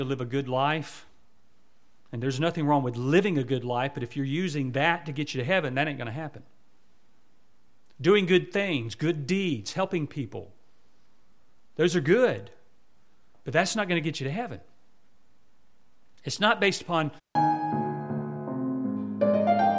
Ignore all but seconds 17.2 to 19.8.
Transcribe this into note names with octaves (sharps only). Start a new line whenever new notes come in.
D#3 G#5
D2
D2
C3
G#2
G#2 D5
D#5
F5
G5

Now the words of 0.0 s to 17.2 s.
live a good life. And there's nothing wrong with living a good life, but if you're using that to get you to heaven, that ain't going to happen. Doing good things, good deeds, helping people, those are good, but that's not going to get you to heaven. It's not based upon